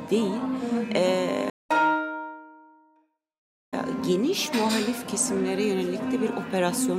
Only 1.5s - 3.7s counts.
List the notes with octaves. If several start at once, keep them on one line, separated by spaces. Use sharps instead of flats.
D#4 A#4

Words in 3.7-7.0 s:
geniş muhalif kesimlere yönelik de bir operasyon